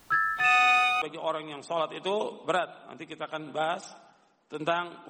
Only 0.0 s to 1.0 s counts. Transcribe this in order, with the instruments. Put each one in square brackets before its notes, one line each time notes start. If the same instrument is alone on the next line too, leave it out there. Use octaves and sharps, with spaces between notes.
[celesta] E6 G#6 A6
[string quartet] F#5 D#6 [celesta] A6 E7